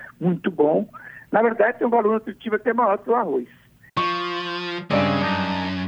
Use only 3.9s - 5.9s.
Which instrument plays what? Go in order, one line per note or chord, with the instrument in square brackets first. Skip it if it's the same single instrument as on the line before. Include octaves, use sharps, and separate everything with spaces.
[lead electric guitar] F3 [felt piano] C#6
[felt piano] G2 D5 [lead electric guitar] C#3 [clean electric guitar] G#3 C4
[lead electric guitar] F#2 [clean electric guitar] D4 D#4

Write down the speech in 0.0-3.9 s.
muito bom. Na verdade, tem um valor nutritivo até maior que o arroz.